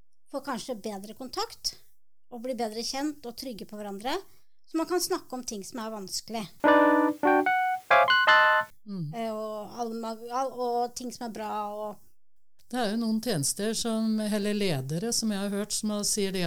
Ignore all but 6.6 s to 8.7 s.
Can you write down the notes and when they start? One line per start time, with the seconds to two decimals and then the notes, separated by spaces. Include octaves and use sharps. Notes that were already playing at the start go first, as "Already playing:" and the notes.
6.64 D4 D#4 B4 D5
7.23 D4 F#4 G5
7.46 F#5
7.91 C5 C#5 E5 F5 G#5 D6
8.08 C6 F#6
8.27 D#5 A5 C6 E6 F#6 A6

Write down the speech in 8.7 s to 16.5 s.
mm. eh, og, og, ting som er bra. det er jo noen tjenester, som, eller ledere, som jeg har hørt, som sier det